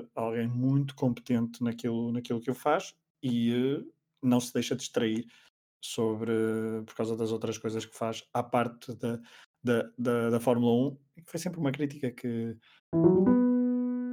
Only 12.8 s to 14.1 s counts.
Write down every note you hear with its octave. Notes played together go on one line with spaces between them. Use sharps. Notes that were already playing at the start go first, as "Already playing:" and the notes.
E3
F#3
G3
B3